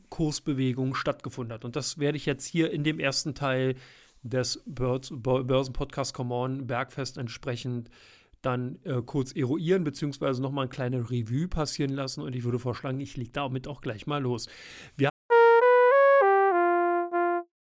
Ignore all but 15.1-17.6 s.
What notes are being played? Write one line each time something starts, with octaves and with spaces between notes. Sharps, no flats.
A#4
B4
C#5
G4
F4
F4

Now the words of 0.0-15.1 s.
Kursbewegungen stattgefunden hat. Und das werde ich jetzt hier in dem ersten Teil des Börsenpodcast Come On Bergfest entsprechend dann äh, kurz eruieren, beziehungsweise nochmal eine kleine Revue passieren lassen. Und ich würde vorschlagen, ich lege damit auch gleich mal los. Wir